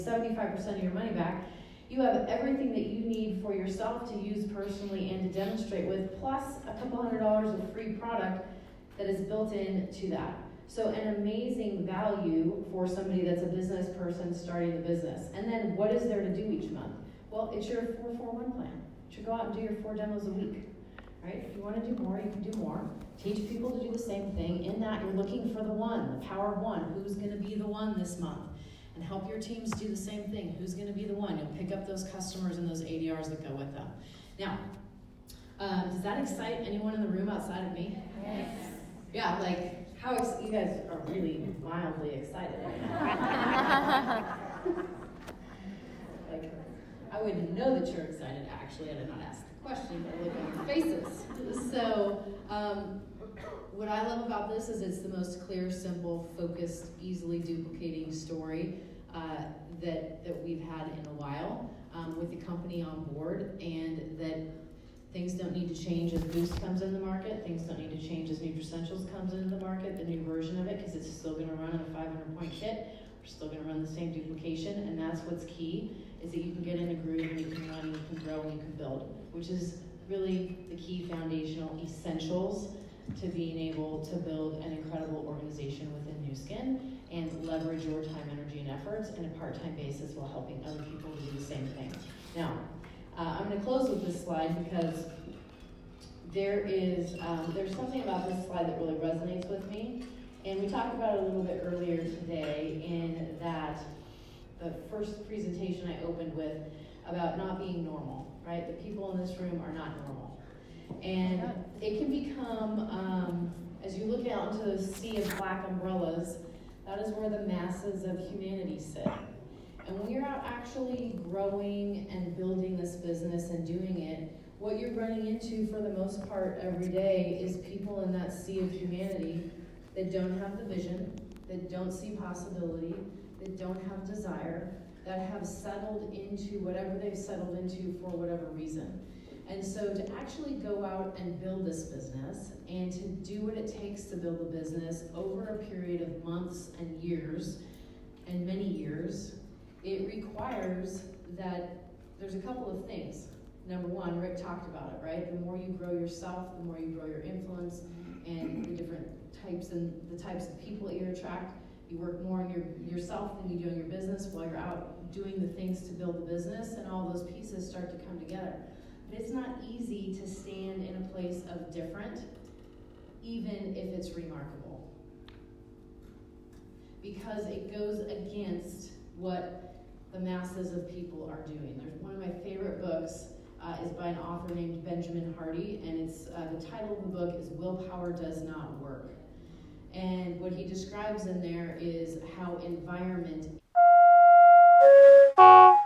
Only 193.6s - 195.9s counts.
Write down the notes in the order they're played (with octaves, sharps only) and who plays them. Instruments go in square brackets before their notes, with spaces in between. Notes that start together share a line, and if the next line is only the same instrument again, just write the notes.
[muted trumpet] F5
[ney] C#5
[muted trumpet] F#4 [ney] G#5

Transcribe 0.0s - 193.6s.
75% of your money back, you have everything that you need for yourself to use personally and to demonstrate with, plus a couple hundred dollars of free product that is built into that. So, an amazing value for somebody that's a business person starting the business. And then, what is there to do each month? Well, it's your 441 plan. You should go out and do your four demos a week. Right? If you want to do more, you can do more. Teach people to do the same thing. In that, you're looking for the one, the power one. Who's going to be the one this month? And help your teams do the same thing. Who's going to be the one? You'll pick up those customers and those ADRs that go with them. Now, uh, does that excite anyone in the room outside of me? Yes. Yeah, like how ex- you guys are really mildly excited. like I wouldn't know that you're excited actually. I did not ask the question, but look at your faces. So, um, what I love about this is it's the most clear, simple, focused, easily duplicating story uh, that that we've had in a while um, with the company on board, and that things don't need to change as Boost comes in the market. Things don't need to change as Nutricentials comes into the market, the new version of it, because it's still going to run on a 500 point kit. We're still going to run the same duplication, and that's what's key is that you can get in a groove and you can run, and you can grow, and you can build, which is really the key foundational essentials to being able to build an incredible organization within Nu Skin and leverage your time, energy, and efforts in a part-time basis while helping other people do the same thing. Now, uh, I'm going to close with this slide because there is um, there's something about this slide that really resonates with me. And we talked about it a little bit earlier today in that the first presentation I opened with about not being normal, right? The people in this room are not normal. And it can become, um, as you look out into the sea of black umbrellas, that is where the masses of humanity sit. And when you're out actually growing and building this business and doing it, what you're running into for the most part every day is people in that sea of humanity that don't have the vision, that don't see possibility, that don't have desire, that have settled into whatever they've settled into for whatever reason. And so to actually go out and build this business and to do what it takes to build a business over a period of months and years and many years, it requires that there's a couple of things. Number one, Rick talked about it, right? The more you grow yourself, the more you grow your influence and the different types and the types of people that you attract. You work more on your, yourself than you do in your business while you're out doing the things to build the business, and all those pieces start to come together. But it's not easy to stand in a place of different, even if it's remarkable. Because it goes against what the masses of people are doing. There's one of my favorite books uh, is by an author named Benjamin Hardy, and it's uh, the title of the book is Willpower Does Not Work. And what he describes in there is how environment